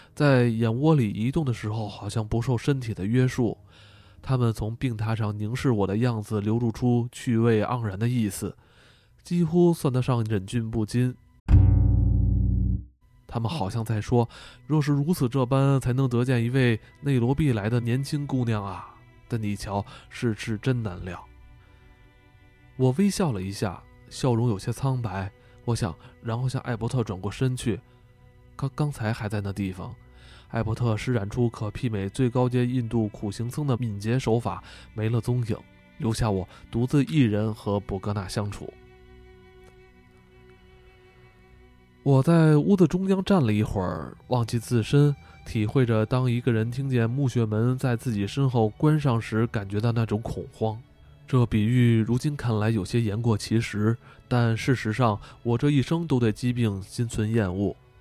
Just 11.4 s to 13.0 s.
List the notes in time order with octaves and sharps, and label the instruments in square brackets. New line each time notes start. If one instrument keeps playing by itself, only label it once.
[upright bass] A#1 F#2